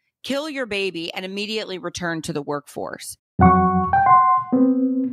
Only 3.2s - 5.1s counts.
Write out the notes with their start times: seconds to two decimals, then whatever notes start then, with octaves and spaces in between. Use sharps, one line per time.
3.39 F2 F#3 F#5 C#6
3.93 G5
4.06 F#5 C6
4.53 B3 C4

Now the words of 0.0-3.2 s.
Kill your baby and immediately return to the workforce.